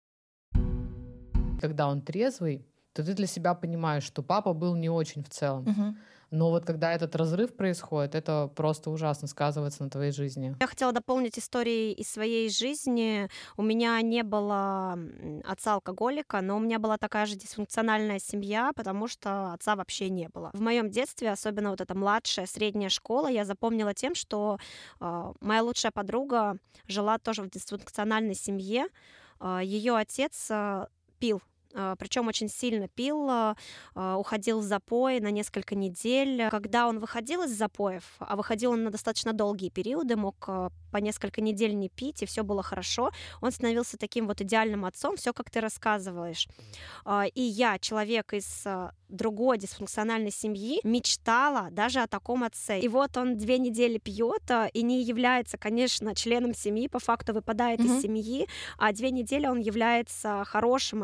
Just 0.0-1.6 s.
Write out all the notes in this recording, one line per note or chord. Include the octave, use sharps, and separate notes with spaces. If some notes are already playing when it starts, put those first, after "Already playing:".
B2
B2